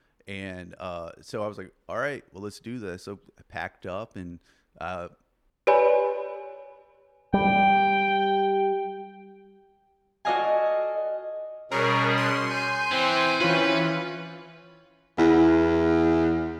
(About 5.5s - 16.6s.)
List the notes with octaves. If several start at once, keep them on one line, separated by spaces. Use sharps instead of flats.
G4 B4 C#5 D5 G#5 B5
G3 G5
F#4 A4 D5 D#5 F5 G#5
B2 G3 C#4 G#4 A#4
C6
G#5 G6
E3 C4
E3 C#4 F4 B4
E2 E4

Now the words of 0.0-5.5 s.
and uh, so I was like, all right, well let's do this. So I packed up and uh,